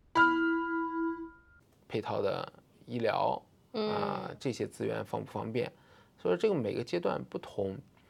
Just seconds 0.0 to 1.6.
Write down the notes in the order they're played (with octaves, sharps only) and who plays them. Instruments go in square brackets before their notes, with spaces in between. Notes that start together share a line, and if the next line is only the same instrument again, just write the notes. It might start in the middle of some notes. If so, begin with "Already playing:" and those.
[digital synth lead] E4 [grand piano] B5 F6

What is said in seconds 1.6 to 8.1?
配套的医疗。啊，这些资源方不方便？所以说这个每个阶段不同。